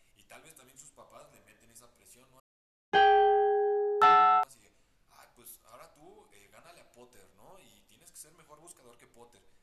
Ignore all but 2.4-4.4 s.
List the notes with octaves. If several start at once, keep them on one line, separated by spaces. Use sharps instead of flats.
G#4 G5
F#5 A5 E6